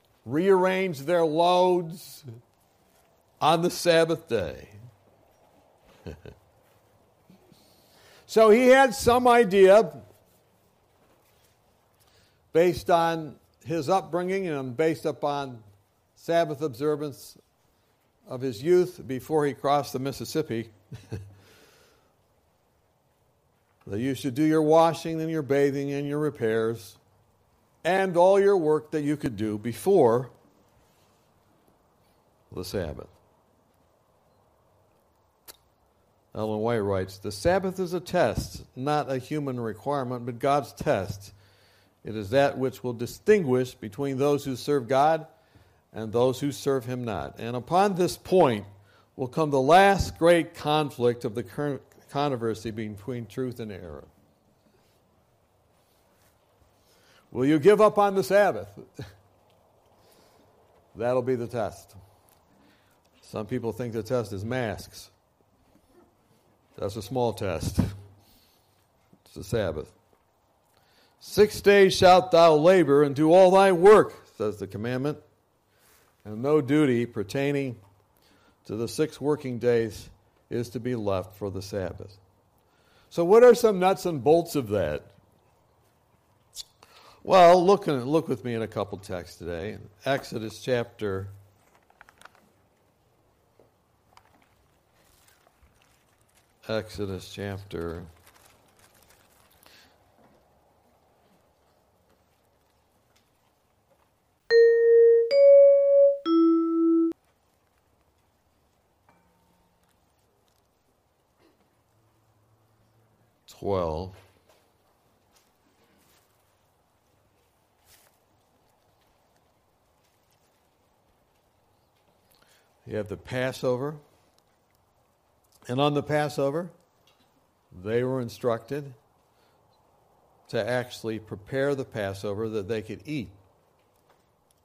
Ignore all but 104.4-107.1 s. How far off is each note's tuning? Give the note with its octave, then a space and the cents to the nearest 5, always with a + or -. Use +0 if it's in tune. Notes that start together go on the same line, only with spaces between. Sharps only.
A#4 -10
C#5 +20
E4 +5